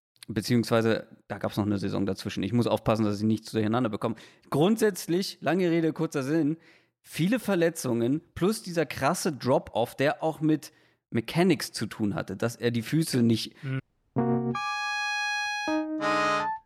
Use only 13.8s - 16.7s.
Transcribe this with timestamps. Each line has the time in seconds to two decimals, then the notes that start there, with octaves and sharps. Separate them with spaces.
14.16 C3 A#3 F#4
14.55 G#5 D6
15.68 D#4
16.01 D3 G#3 D#5
16.40 A5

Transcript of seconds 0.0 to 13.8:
beziehungsweise, da gab es noch eine Saison dazwischen. Ich muss aufpassen, dass ich nichts durcheinander bekomme. Grundsätzlich, lange Rede, kurzer Sinn, viele Verletzungen plus dieser krasse Drop-Off, der auch mit Mechanics zu tun hatte, dass er die Füße nicht mhm.